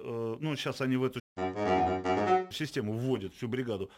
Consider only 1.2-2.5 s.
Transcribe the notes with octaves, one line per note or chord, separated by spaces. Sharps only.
F#2
G#2
F#2
E2
F#2
F#2
G#2
F#3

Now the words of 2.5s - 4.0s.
систему вводят всю бригаду.